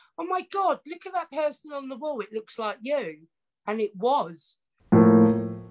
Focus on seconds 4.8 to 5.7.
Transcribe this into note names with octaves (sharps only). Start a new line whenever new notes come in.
A2 F3 A#3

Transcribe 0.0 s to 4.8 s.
oh my God, look at that person on the wall. It looks like you. And it was.